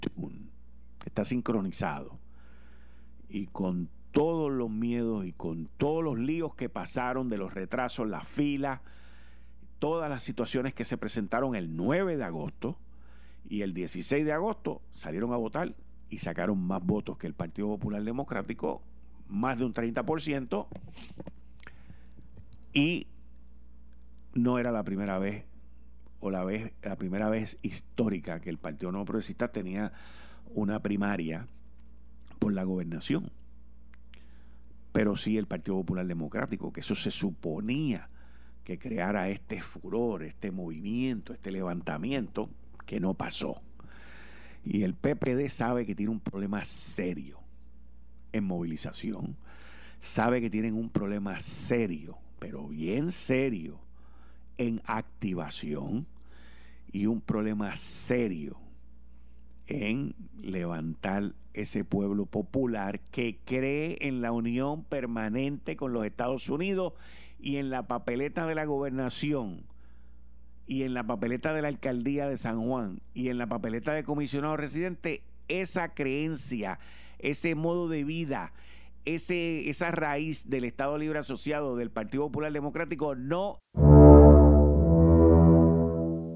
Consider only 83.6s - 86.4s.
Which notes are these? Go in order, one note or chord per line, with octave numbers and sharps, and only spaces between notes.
D2
E2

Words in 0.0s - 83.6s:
tune, está sincronizado. Y con todos los miedos y con todos los líos que pasaron de los retrasos, la fila, todas las situaciones que se presentaron el 9 de agosto y el 16 de agosto salieron a votar y sacaron más votos que el Partido Popular Democrático, más de un 30%, y no era la primera vez o la, vez, la primera vez histórica que el Partido Nuevo Progresista tenía una primaria por la gobernación. Pero sí el Partido Popular Democrático, que eso se suponía que creara este furor, este movimiento, este levantamiento, que no pasó. Y el PPD sabe que tiene un problema serio en movilización, sabe que tienen un problema serio, pero bien serio, en activación y un problema serio en levantar ese pueblo popular que cree en la unión permanente con los Estados Unidos y en la papeleta de la gobernación y en la papeleta de la alcaldía de San Juan y en la papeleta de comisionado residente, esa creencia, ese modo de vida, ese, esa raíz del Estado Libre Asociado del Partido Popular Democrático no